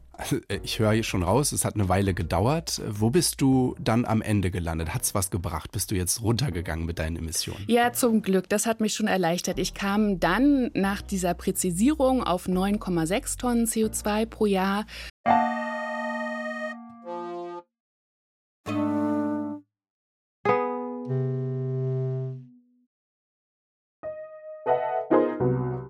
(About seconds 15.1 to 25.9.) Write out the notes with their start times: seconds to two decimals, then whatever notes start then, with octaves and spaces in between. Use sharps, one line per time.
15.26 A#3 D#5 F5 F#5 A5
17.04 F3
18.66 G#2 A3 D4 D#5
20.45 B3 G#4
21.08 C3
24.03 D#5
24.66 A4 B4 D#5 E5 F#5 A5
25.10 B3 D#4 F4 G#4 A#4 C5
25.40 C2 F#3 B3